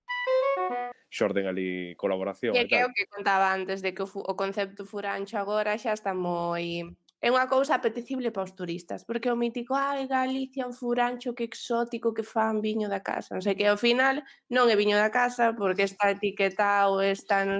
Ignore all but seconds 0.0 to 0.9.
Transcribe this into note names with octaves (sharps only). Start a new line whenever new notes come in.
B5
C5
C#5
F#4
B3